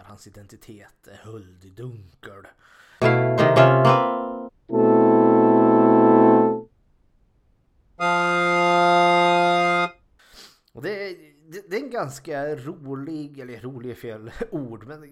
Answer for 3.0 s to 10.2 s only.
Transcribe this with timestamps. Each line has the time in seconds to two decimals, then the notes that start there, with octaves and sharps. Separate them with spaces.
3.01 B2 A3 E4 F5
3.38 C3 D#3 D#4 C5
3.56 C3 C#4 F4 E5
3.85 A#3 C4 B4
4.72 B2 A3 C4 E4 A4
8.00 F3 F5 D#6